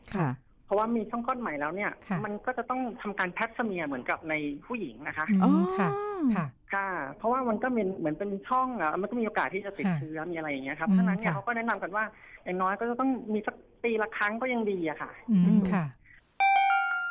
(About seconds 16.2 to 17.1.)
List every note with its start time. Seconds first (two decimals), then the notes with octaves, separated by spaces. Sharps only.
16.40 G5
16.56 F#5
16.70 F6
16.91 F6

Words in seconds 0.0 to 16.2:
ค่ะเพราะว่ามีช่องคลอดใหม่แล้วเนี่ยค่ะมันก็จะต้องทำการแพทสเมียร์เหมือนกับในผู้หญิงนะคะอืมค่ะค่ะค่ะ เพราะว่ามันก็เป็นเหมือนเป็นช่องอะมันก็มีโอกาสที่จะติดค่ะเชื้อมีอะไรอย่างเงี้ยครับอืมฉะนั้นเนี่ยค่ะเขาก็แนะนำกันว่าอย่างน้อยก็จะต้องมีสักปีละครั้งก็ยังดีอะค่ะ อืมค่ะ